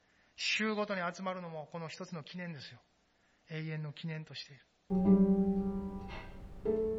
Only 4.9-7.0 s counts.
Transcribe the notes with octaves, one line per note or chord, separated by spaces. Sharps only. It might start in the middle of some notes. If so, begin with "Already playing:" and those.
Already playing: F#3 F#4 G4
G3 G4
A3 A4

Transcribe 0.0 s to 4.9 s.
週ごとに集まるのもこの一つの記念ですよ。永遠の記念としている。